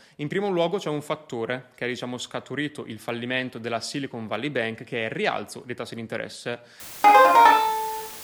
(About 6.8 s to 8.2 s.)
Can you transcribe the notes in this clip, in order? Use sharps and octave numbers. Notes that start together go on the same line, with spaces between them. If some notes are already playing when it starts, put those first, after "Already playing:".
G#4
C5
F4
A#4
A4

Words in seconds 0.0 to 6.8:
In primo luogo c'è un fattore che ha diciamo scaturito il fallimento della Silicon Valley Bank che è il rialzo dei tassi di interesse.